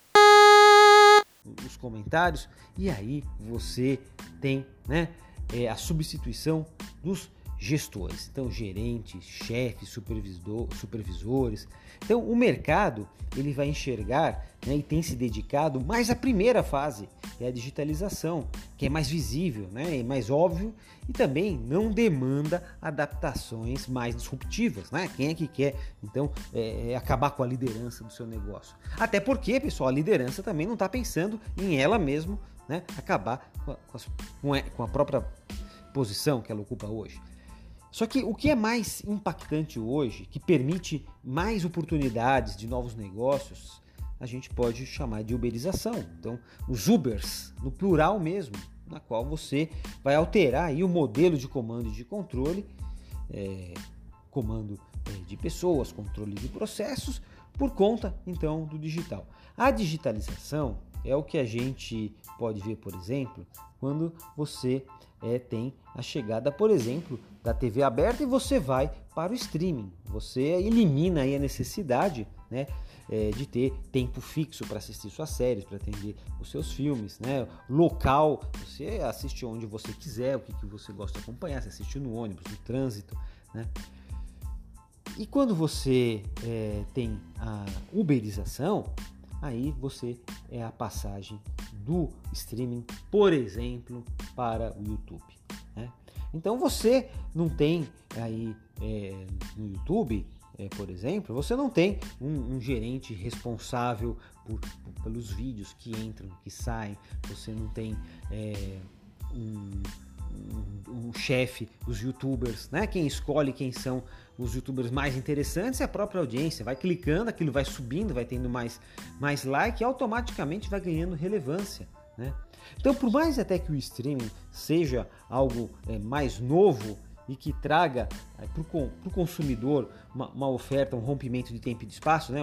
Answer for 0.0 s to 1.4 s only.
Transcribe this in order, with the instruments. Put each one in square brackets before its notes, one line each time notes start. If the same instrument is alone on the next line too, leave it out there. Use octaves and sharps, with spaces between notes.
[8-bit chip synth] G#4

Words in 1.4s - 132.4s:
os comentários, e aí você tem né, é, a substituição dos gestores, então gerentes, chefes, supervisor, supervisores. Então o mercado ele vai enxergar né, e tem se dedicado mais à primeira fase, que é a digitalização, que é mais visível, né, é mais óbvio e também não demanda adaptações mais disruptivas. Né? Quem é que quer então é, é acabar com a liderança do seu negócio? Até porque, pessoal, a liderança também não está pensando em ela mesmo né, acabar com a, com a própria posição que ela ocupa hoje. Só que o que é mais impactante hoje, que permite mais oportunidades de novos negócios, a gente pode chamar de uberização. Então, os Ubers, no plural mesmo, na qual você vai alterar aí o modelo de comando e de controle, é, comando é, de pessoas, controle de processos, por conta então do digital. A digitalização é o que a gente pode ver, por exemplo, quando você é, tem a chegada, por exemplo, da TV aberta e você vai para o streaming. Você elimina aí a necessidade né, é, de ter tempo fixo para assistir suas séries, para atender os seus filmes, né? local, você assiste onde você quiser, o que, que você gosta de acompanhar, você assiste no ônibus, no trânsito. Né? E quando você é, tem a uberização, aí você é a passagem do streaming, por exemplo, para o YouTube. Né? Então você não tem aí é, no YouTube, é, por exemplo, você não tem um, um gerente responsável por, por, pelos vídeos que entram, que saem, você não tem é, um um chefe dos youtubers, né? Quem escolhe quem são os youtubers mais interessantes é a própria audiência. Vai clicando, aquilo vai subindo, vai tendo mais, mais like e automaticamente vai ganhando relevância. Né? Então, por mais até que o streaming seja algo é, mais novo e que traga é, para o consumidor uma, uma, oferta, um rompimento de tempo e de espaço, né?